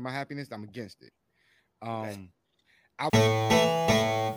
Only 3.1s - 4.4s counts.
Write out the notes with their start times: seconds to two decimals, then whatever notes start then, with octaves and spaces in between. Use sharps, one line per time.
3.13 A2 A3
3.50 E3 A3
3.88 A2 A3